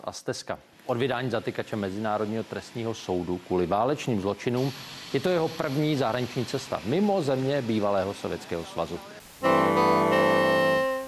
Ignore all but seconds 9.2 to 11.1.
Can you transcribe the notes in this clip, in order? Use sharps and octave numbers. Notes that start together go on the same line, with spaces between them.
G2 E3 A3 C4
B3
C4